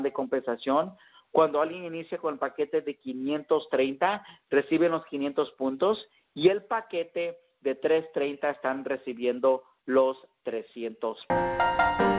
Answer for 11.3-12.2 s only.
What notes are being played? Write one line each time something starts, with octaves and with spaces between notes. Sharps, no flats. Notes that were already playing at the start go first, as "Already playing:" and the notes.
Already playing: A#2 F3 C4
F5 A#5
F5 A#5
G3 A#3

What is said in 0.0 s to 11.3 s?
de compensación. Cuando alguien inicia con el paquete de 530, reciben los 500 puntos y el paquete de 330 están recibiendo los 300